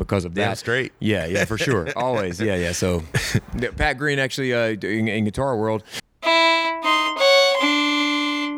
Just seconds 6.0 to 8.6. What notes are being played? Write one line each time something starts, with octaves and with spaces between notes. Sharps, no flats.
E4
D#4 C6
C#5 F#5
D4 C6